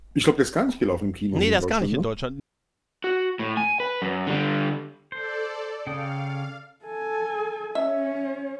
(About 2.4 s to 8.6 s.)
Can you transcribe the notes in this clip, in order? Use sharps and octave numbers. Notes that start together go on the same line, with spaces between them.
F#4
A2
G#5
B4
F#2
D3 G3
A4 C5 D5
C#3 F5 G5 D#6
A4 G#5
C#4 C#5 E5